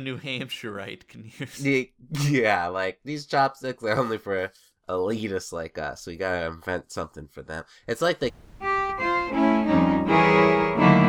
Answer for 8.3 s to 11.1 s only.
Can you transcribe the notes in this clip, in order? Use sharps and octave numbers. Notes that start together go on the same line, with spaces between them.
G4
F4 C5
A3 C#4 E4
F2 G3 C#4 D#4
E3 G3 E4 G#4 A#4 C#5
D3 D#3 F#3 A3 A#3 E4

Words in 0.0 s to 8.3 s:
new hampshireite can use Yeah, like these chopsticks are only for elitists like us. We gotta invent something for them. It's like the